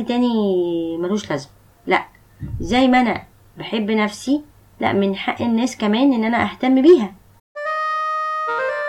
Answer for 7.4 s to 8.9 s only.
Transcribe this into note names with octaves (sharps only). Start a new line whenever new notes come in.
D5
D#5
A#4
C5
D5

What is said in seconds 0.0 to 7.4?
تاني ملوش لازمة. لا زي ما أنا بحب نفسي لا من حق الناس كمان إن أنا أهتم بيها.